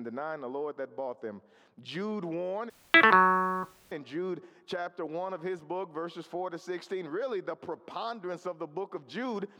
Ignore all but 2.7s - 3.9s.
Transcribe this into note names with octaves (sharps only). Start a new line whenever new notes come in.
E4
A3
F#3